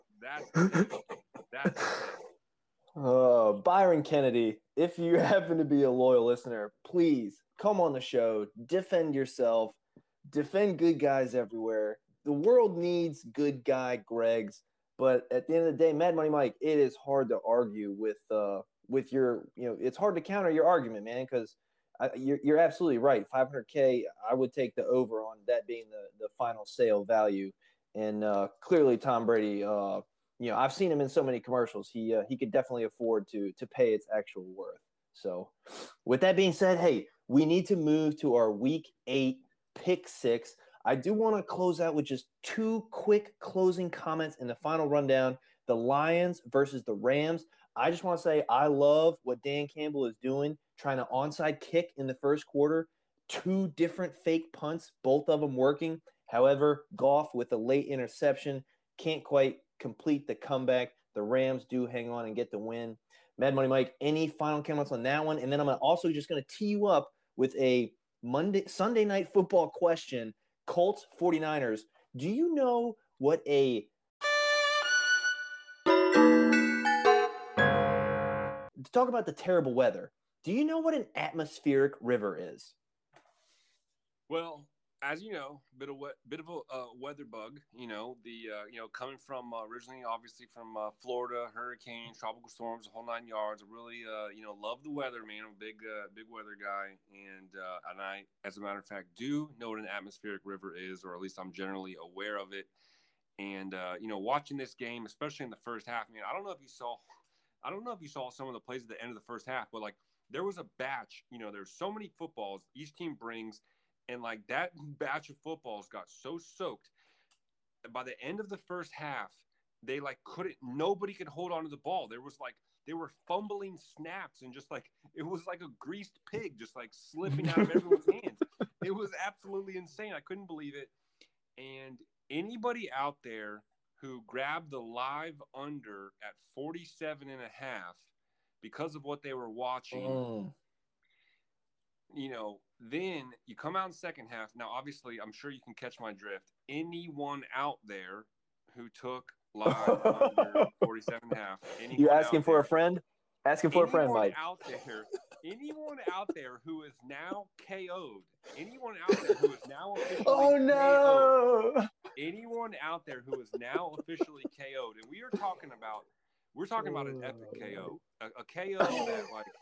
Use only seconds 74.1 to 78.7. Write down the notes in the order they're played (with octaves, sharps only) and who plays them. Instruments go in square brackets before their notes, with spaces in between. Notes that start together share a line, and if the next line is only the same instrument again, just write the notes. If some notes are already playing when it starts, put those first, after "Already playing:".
[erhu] D5
F#6
[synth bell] E4 F#4 C#5 B5
A#3 D#4 B4 G6 B6
F#6 G6 B6 C#7 E7
G#5 A6
G#4 A#4 F#5 C6
[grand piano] G1 C#2 G#6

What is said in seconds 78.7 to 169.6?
talk about the terrible weather? Do you know what an atmospheric river is? Well, as you know, bit of bit of a uh, weather bug. You know the uh, you know coming from uh, originally obviously from uh, Florida, hurricanes, tropical storms, the whole nine yards. Really uh, you know love the weather, man. I'm a big uh, big weather guy, and and I, as a matter of fact, do know what an atmospheric river is, or at least I'm generally aware of it. And you know, watching this game, especially in the first half, I mean, I don't know if you saw, I don't know if you saw some of the plays at the end of the first half, but like there was a batch. You know, there's so many footballs each team brings and like that batch of footballs got so soaked. By the end of the first half, they like couldn't. Nobody could hold on to the ball. There was like they were fumbling snaps and just like it was like a greased pig just like slipping out of everyone's hands. It was absolutely insane. I couldn't believe it. And anybody out there who grabbed the live under at 47 and a half because of what they were watching, oh. You know, then you come out in second half. Now, obviously, I'm sure you can catch my drift. Anyone out there who took live under 47 and a half. You asking for there, a friend? Asking for a friend, Mike. Out there, anyone out there who is now KO'd, anyone out there who is now officially Oh no! KO'd, anyone out there who is now officially KO'd, and we are talking about we're talking about an epic KO, a, a KO that like